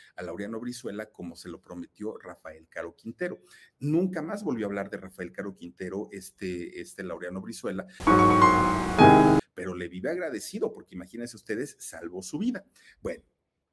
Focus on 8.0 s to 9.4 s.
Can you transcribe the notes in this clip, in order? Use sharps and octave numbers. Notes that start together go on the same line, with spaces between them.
G#2 F#3 C#6
C#6
C#6
C6
C2 C3 D#3 G#3 G#5